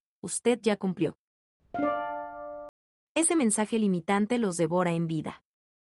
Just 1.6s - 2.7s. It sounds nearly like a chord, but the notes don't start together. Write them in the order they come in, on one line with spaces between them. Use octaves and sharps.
F5 D4 D5